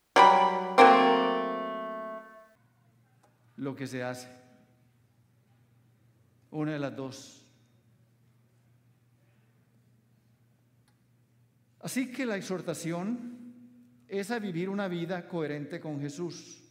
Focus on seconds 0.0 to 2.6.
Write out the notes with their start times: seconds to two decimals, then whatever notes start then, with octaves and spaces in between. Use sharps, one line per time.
0.16 F#3 G3 B5
0.78 F#3 A3 A#3 C4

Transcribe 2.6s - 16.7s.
lo que se hace. Una de las dos. Así que la exhortación es a vivir una vida coherente con Jesús,